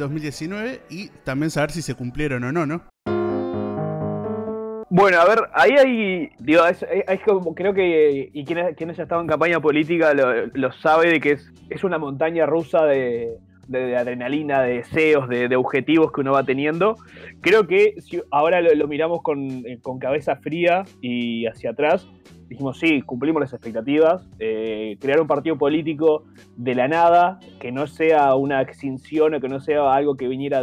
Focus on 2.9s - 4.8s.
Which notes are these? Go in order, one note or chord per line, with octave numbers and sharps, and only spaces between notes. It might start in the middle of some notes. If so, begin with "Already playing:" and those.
G#2 F4
C4
G#2
D#3
G#2
A3
A3